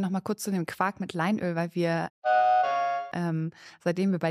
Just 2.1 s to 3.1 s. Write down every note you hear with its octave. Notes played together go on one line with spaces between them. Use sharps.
D#5 F#5
C#5 F5